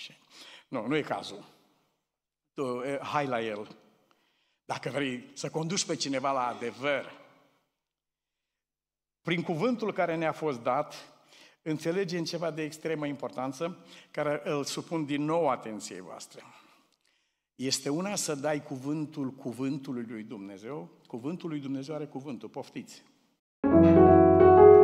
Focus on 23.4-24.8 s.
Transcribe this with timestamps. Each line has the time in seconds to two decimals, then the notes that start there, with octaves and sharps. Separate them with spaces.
23.64 C#4
23.71 F#2 E3 E4
23.96 F#4
24.06 E4
24.40 F#4
24.57 G#4